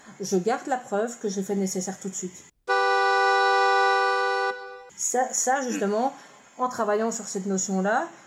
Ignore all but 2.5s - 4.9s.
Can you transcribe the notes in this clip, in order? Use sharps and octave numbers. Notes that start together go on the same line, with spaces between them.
G4 B4